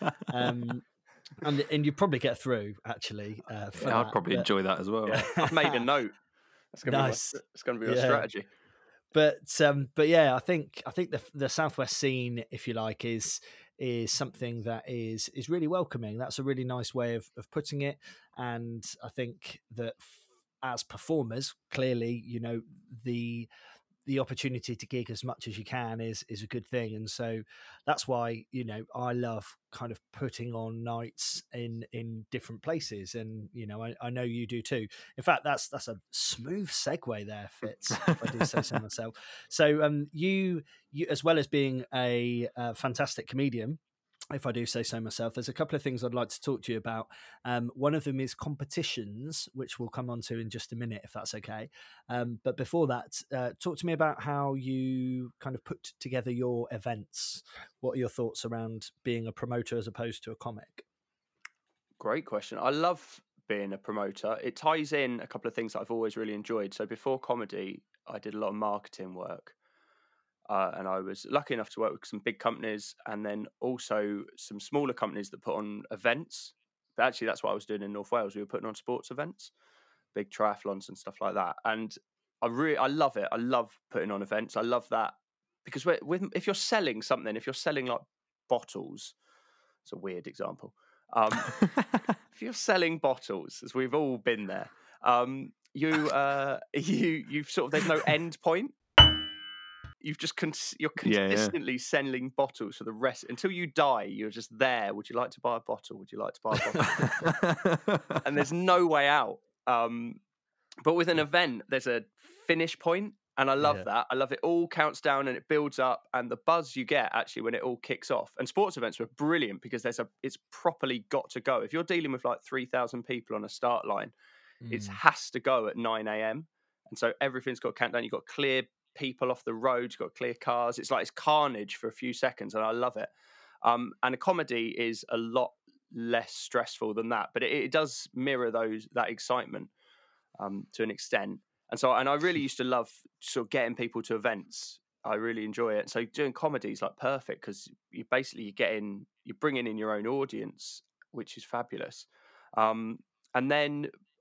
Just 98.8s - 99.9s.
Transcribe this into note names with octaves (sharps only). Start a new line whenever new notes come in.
F#7